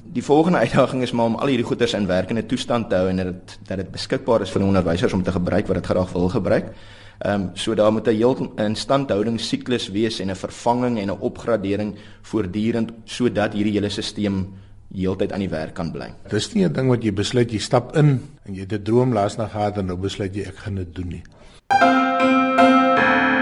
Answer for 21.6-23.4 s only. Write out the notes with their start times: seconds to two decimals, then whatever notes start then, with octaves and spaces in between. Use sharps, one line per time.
21.71 G5
21.81 C4 F5
22.20 C4
22.58 C4 F5
22.97 D2